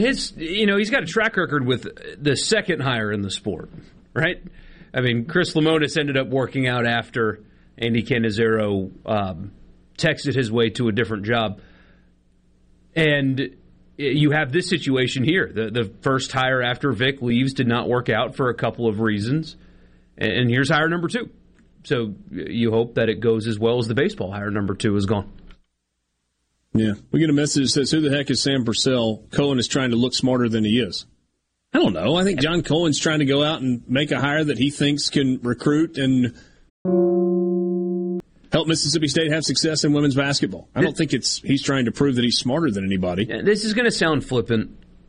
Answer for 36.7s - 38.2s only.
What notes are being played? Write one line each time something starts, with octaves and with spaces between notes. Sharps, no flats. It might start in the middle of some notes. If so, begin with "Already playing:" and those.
F#3 F4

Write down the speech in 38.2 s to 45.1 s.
help Mississippi State have success in women's basketball. I don't think it's he's trying to prove that he's smarter than anybody. This is going to sound flippant,